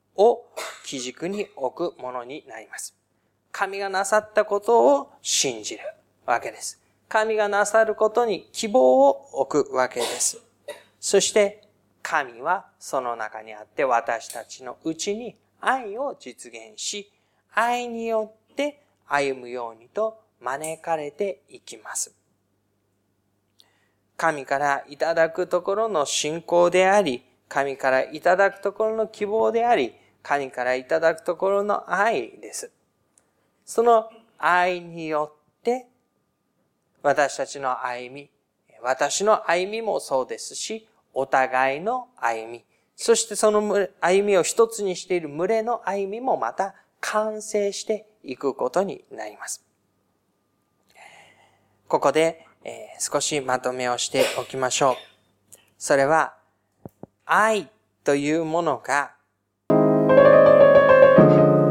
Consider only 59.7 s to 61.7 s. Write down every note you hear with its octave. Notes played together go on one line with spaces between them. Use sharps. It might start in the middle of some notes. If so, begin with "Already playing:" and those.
Already playing: D#3 G#3 C4 E4 D#5
C5
C#5
D5
D#5
D5
C#5
C#5
C5
C#5
D3 F3 G#3 C#4 D#5
D#5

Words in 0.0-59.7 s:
を基軸に置くものになります。神がなさったことを信じるわけです。神がなさることに希望を置くわけです。そして、神はその中にあって私たちのうちに愛を実現し、愛によって歩むようにと招かれていきます。神からいただくところの信仰であり、神からいただくところの希望であり、神からいただくところの愛です。その愛によって、私たちの歩み、私の歩みもそうですし、お互いの歩み、そしてその歩みを一つにしている群れの歩みもまた完成していくことになります。ここで、えー、少しまとめをしておきましょう。それは、愛というものが、